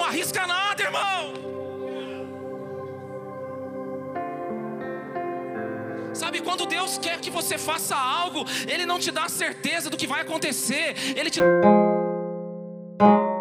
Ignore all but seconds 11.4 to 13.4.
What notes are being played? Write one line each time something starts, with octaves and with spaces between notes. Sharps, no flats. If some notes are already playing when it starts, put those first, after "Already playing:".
Already playing: F3
G#3
F#3 G#3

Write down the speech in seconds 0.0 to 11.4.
arrisca nada, irmão. Quando Deus quer que você faça algo, Ele não te dá certeza do que vai acontecer, Ele te